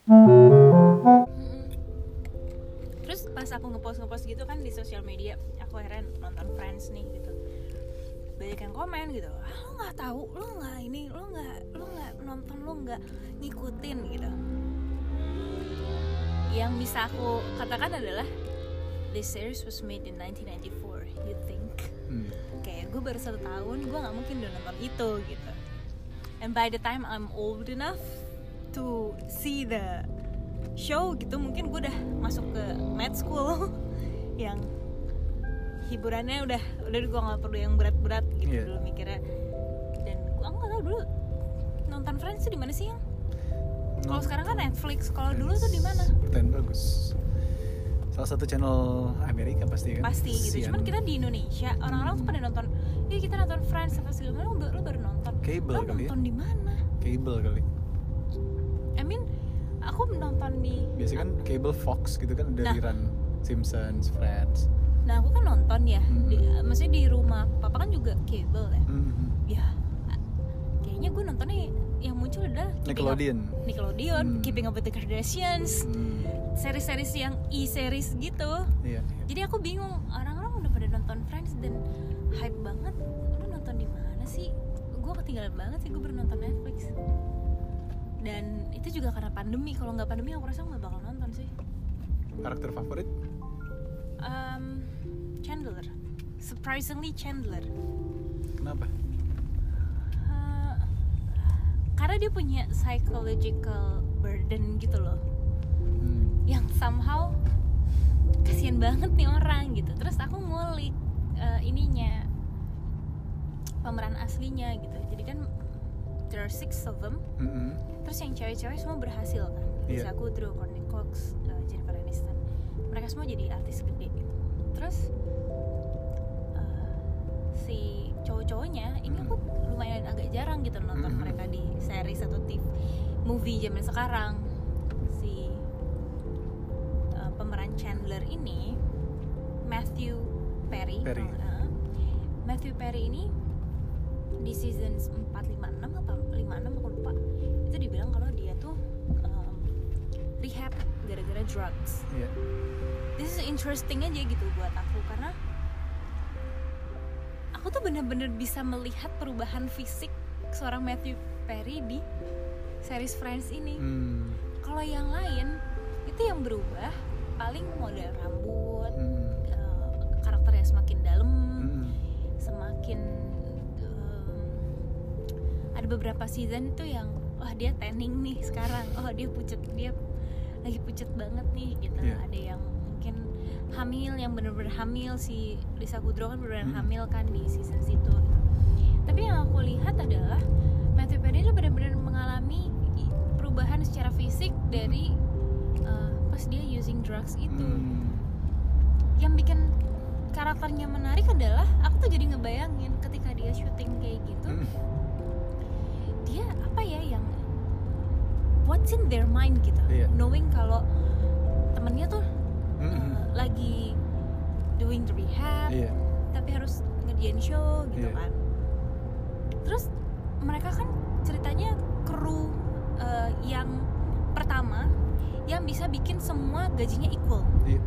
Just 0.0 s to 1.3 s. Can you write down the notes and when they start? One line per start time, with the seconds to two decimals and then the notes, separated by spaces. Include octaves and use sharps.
0.09 A3
0.27 B2
0.49 C#3
0.72 F3
1.05 B3